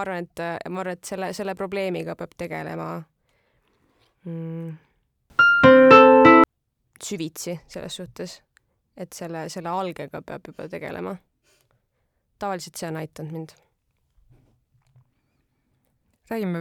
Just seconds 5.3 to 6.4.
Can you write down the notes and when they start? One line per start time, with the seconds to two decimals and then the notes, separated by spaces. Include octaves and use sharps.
5.39 F6
5.63 C4
5.91 A4
6.25 E4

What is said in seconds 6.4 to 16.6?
süvitsi selles suhtes, et selle, selle algega peab juba tegelema. tavaliselt see on aidanud mind. räägime